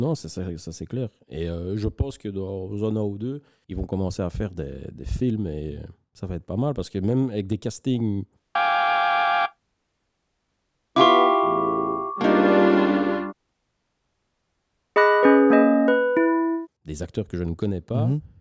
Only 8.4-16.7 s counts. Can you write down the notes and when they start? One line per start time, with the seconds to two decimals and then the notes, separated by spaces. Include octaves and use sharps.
8.55 F5 G5 G#5 D6
10.96 B3 E4 F4 G4 C#6 D6
11.43 A1 E2
12.21 C#2 G3 A#3 D4 D#4 F4
14.96 G#4 D#5 B5 D6 F#6 A#6
15.23 C#4 G#4 B4
15.50 A#3 C#4 D#5
15.88 B4
16.17 E4